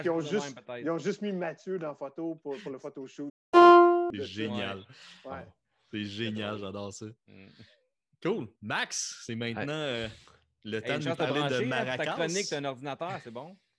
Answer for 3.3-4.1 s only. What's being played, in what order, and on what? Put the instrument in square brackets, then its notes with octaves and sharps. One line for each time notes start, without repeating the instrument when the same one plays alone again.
[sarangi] F4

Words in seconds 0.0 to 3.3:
fait qu'ils ont quelque chose de juste- même, peut-être. Ils ont juste mis Mathieu dans la photo pour, pour le photoshoot.